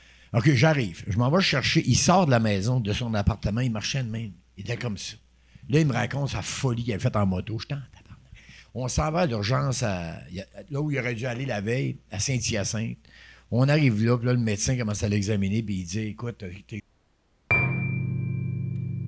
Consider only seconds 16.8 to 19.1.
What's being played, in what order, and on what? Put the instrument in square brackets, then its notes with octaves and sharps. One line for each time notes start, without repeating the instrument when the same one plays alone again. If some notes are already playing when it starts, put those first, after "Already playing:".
[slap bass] G#2 C3 F3 [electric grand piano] D7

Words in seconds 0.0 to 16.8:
OK, j'arrive. Je m'en vais chercher. Il sort de la maison, de son appartement. Il marchait de même. Il était comme ça. Là, il me raconte sa folie qu'il avait faite en moto. Je t'en tabarnak. On s'en va à l'urgence là où il aurait dû aller la veille, à Saint-Hyacinthe. On arrive là, puis là, le médecin commence à l'examiner, puis il dit Écoute, t'es